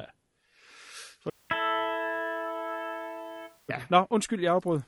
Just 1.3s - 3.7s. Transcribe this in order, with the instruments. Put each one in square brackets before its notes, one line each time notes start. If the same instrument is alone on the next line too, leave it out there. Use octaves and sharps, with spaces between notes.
[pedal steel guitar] E4 A4